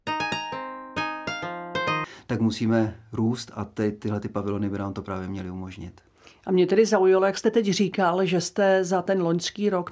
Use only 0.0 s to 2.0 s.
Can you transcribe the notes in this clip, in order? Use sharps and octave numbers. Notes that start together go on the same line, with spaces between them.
D#4 A#5
G#5
A#5
C4
D#4 G#5
F5
F3
C5
D#3 D#5